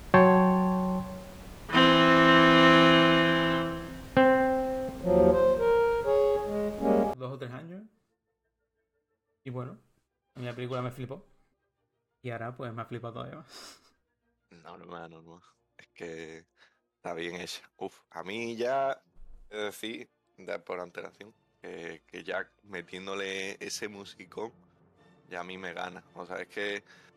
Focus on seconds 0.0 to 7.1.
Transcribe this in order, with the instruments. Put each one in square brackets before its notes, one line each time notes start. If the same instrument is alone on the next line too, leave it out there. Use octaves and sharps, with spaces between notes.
[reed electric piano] F#3 C#5 G5 A5 C6
[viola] E3 C4
[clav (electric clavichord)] C4
[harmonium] D#2 F3 F#3
C5
A#4
G#4 C#5
G#3
G3 G#3 A#3 C#4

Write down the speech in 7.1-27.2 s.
Dos o tres años. Y bueno, a la película me flipó. Y ahora pues me ha flipado todavía más. Normal, normal. Es que está bien hecha. Uf, a mí ya, es decir, de por antelación, que, ya metiéndole ese musicón, ya a mí me gana. O sea, es que